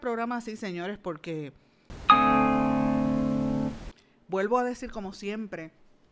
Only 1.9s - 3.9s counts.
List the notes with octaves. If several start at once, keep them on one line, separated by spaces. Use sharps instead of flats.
D3 A3 C4 G#5 D#6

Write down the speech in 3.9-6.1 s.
vuelvo a decir como siempre